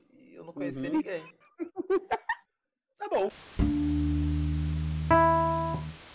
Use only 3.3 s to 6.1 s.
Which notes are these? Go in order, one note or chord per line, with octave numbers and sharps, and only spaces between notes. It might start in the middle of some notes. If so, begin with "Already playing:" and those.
D#2 D4
E4